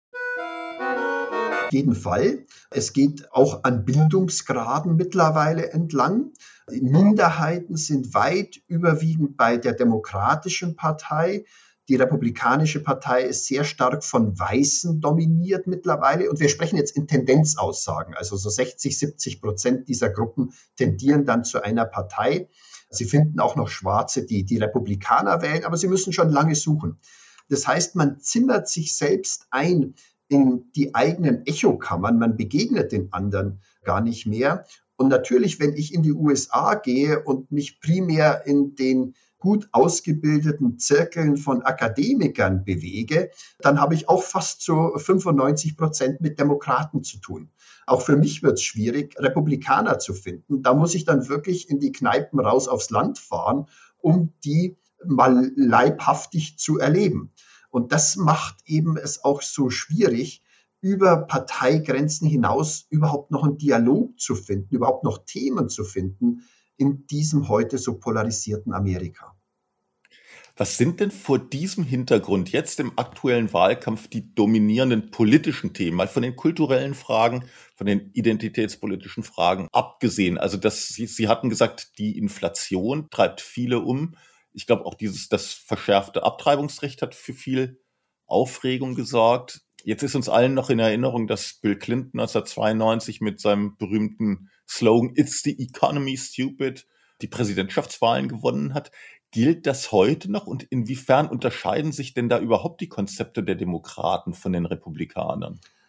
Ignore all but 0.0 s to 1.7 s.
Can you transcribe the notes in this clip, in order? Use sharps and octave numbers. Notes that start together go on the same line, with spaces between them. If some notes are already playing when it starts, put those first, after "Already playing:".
B4
E4 F5
B3 C4 F#4 B4
C#4 A#4 B4
A3 D#4 F#4 A#4
B4 D5 D#5 F5 F#5 A5